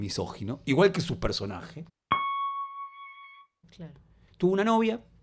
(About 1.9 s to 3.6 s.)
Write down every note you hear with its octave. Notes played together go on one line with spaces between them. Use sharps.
C#6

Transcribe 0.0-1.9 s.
misógino, igual que su personaje.